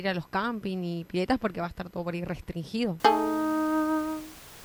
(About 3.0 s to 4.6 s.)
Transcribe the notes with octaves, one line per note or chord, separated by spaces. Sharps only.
A3 D#4 G#4 A4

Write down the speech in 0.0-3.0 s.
ir a los camping y piletas porque va a estar todo por ahí restringido.